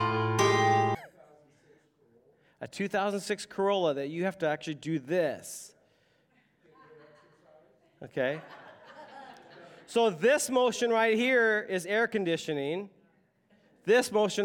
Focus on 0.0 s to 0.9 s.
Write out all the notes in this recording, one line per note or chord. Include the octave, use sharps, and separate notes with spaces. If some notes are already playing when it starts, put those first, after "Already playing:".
Already playing: A2 F4
G#3 G4